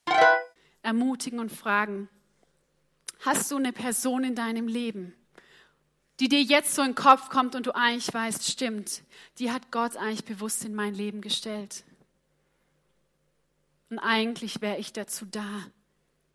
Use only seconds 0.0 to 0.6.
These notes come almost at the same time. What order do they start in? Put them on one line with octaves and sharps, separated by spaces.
F4 F#5 G5 E5 B4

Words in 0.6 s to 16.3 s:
ermutigen und fragen, hast du eine Person in deinem Leben, die dir jetzt so in den Kopf kommt und du eigentlich weißt, stimmt, die hat Gott eigentlich bewusst in mein Leben gestellt. Und eigentlich wäre ich dazu da,